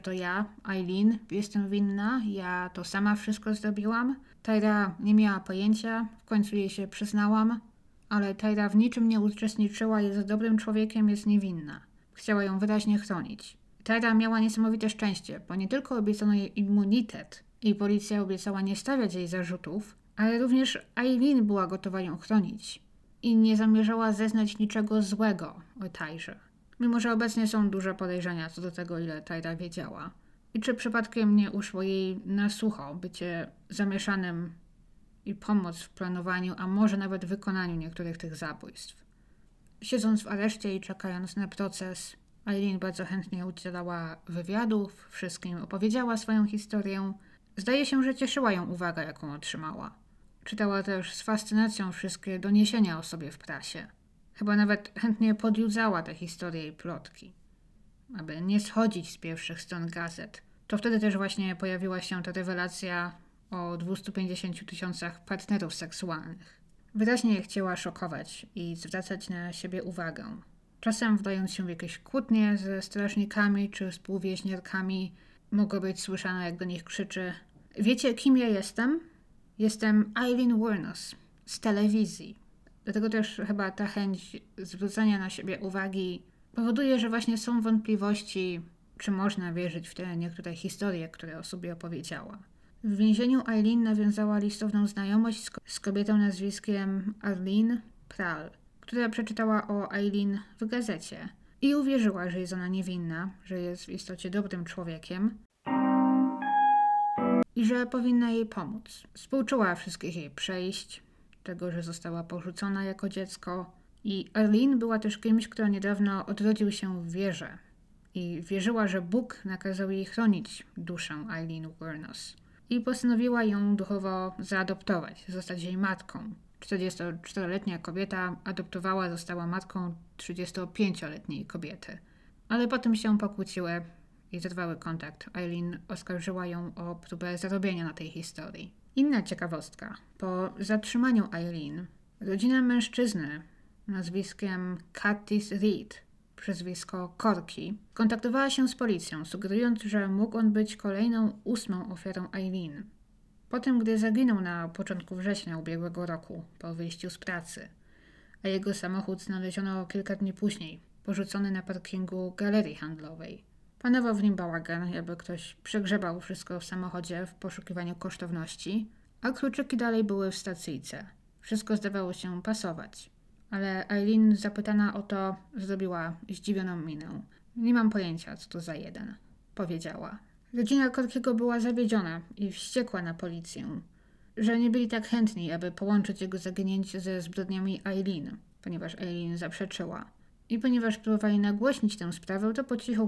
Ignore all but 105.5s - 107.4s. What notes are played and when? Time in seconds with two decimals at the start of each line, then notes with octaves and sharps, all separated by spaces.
105.67 G3 C4 D#4 A#5
106.42 G#5
107.18 G3 B3 E4